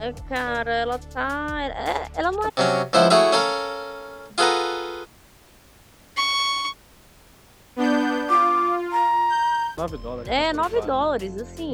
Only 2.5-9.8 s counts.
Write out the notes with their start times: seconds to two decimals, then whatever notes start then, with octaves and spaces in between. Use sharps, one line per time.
2.57 C3 F#3 C#4
2.93 C#2 F3 E4 C5 E5 F#5
3.10 A3 E4 F#4 G#4 C#5 E5
3.33 C#4 A4 A#4 F5
4.38 F4 G#4 A4 B4 F#5 A#5
6.17 C#6
7.76 B3 D4 G6
8.29 F4 D6
8.93 A#5
9.29 G6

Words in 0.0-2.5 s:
É, cara, ela tá. é- ela não É é.